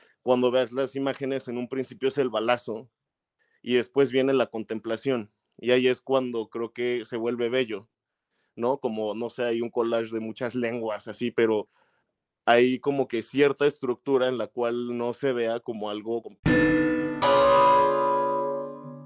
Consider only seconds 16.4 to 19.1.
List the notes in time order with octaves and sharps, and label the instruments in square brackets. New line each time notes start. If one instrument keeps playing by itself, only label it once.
[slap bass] D3 B3 [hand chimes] D4 D#4 B4
[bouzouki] F4 G#4 B4 [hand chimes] C#5 D5 D6